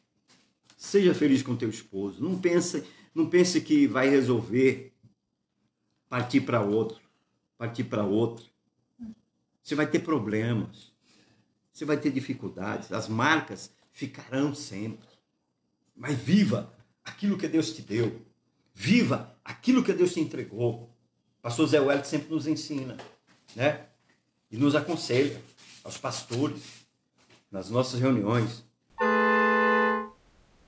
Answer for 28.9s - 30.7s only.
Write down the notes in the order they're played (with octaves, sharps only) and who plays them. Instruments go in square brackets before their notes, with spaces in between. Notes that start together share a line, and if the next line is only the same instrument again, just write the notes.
[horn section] A3 G#4 B4 A5 C6